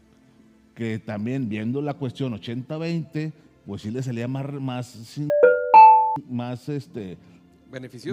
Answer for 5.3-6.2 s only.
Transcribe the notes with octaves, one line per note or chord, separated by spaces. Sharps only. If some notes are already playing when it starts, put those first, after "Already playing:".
Already playing: D5
B4
A5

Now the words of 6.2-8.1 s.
más este, Beneficioso.